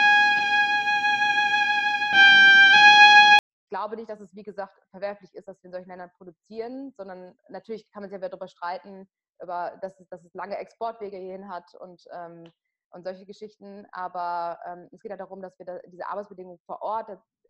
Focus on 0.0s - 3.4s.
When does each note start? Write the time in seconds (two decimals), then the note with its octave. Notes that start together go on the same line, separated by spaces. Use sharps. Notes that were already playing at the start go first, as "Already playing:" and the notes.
Already playing: G#5
0.43 G#5
2.15 G5
2.73 G#5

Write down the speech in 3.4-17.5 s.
ich glaube nicht, dass es, wie gesagt, verwerflich ist, dass wir in solchen Ländern produzieren, sondern natürlich kann man sich ja darüber streiten, über, dass, es, dass es lange Exportwege hierhin hat und ähm, und solche Geschichten. Aber ähm, es geht ja darum, dass wir da diese Arbeitsbedingungen vor Ort äh,